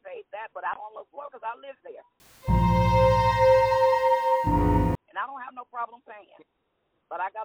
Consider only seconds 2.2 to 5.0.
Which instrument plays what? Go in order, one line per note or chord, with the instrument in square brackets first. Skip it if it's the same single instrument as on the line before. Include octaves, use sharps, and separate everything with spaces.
[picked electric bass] A#1 G#2 F3 [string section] C5 [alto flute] A#5
[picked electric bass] G#1 D4 [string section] E2 F3